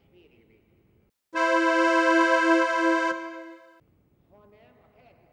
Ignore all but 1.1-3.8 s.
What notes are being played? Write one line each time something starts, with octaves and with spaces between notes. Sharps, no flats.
E4 C5